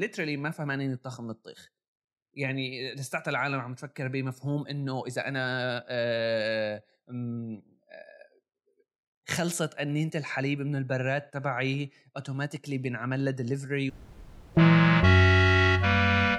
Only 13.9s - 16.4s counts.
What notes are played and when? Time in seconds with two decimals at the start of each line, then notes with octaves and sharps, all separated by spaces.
14.57 A#2 E3 F#3 G#3
15.03 F#2 C#4 F#4 E5
15.82 G3 A#3 B4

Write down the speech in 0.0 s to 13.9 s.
literally ما فهمانين الطخ من الطيخ. يعني لسه العالم عم تفكر بمفهوم إنه إذا أنا آه، آه، خلصت قنينة الحليب من البراد تبعي automatically بنعمل لها دليفري